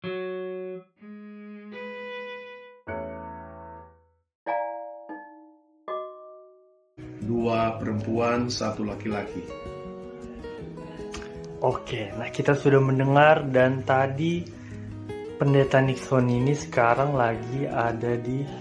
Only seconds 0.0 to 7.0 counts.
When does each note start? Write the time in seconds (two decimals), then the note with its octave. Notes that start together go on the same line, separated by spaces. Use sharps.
0.04 F#3
0.98 G#3
1.72 B4
2.87 E2 A3 C#4 G4 F#6 C#7
4.46 E4 D5 F5 G#5 A#5
5.09 D#4
5.88 F#4 D#5 D6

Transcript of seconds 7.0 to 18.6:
dua perempuan, satu laki-laki. Oke, nah kita sudah mendengar dan tadi pendeta Nixon ini sekarang lagi ada di